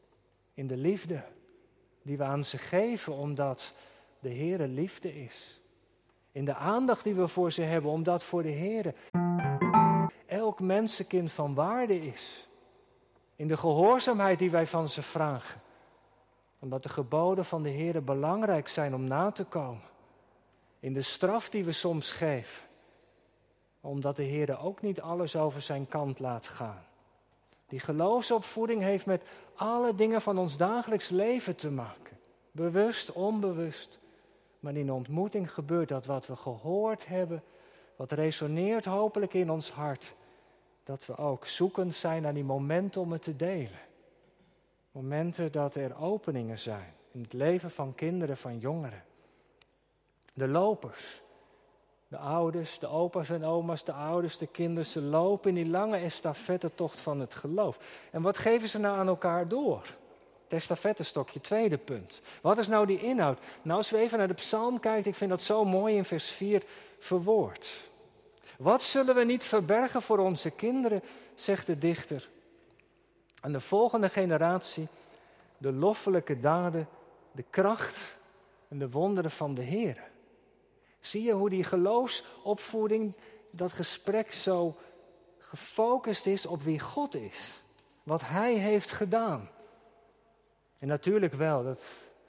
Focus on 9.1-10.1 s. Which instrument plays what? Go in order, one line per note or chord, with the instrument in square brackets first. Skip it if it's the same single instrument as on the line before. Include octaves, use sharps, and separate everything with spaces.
[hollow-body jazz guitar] F3
C#3 G5
[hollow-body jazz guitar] F3 G3 A#3 [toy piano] F#4
[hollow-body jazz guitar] E3 G3 A3 [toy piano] G#5 A5 E6